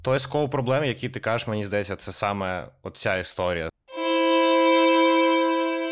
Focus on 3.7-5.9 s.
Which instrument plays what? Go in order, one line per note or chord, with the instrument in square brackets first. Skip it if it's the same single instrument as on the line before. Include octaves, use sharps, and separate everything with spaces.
[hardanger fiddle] E4 C5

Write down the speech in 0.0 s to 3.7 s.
Той скол проблем, які ти кажеш, мені здається, це саме оця історія.